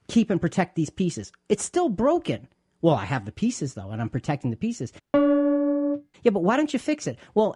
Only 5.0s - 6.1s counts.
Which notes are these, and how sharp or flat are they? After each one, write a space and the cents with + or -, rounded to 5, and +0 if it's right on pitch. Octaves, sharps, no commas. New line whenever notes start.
D4 -20 C#5 +40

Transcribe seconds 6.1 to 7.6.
Yeah, but why don't you fix it? Well,